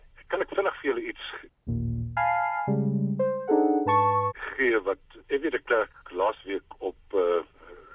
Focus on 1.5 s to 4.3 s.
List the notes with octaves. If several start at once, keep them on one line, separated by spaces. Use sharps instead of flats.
A1 D#2 A#2
F5 G#5 A5 B5 F6 C7
C#3 G3 G#3
C5
D4 D#4 G#4 A4 F#5
G#2 B4 A5 C#6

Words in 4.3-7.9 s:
gee wat Evie de Klerk laasweek op uh,